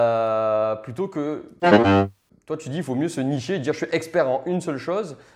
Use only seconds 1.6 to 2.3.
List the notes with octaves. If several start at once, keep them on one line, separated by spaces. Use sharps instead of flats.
F3
G#2
A#2
G2